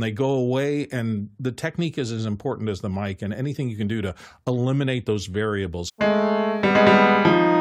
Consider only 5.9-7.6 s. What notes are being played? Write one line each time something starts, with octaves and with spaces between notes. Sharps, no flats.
G#3 A3
G3 B3
G#3
G3
F3 D#4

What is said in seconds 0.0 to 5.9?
they go away. And the technique is as important as the mic, and anything you can do to eliminate those variables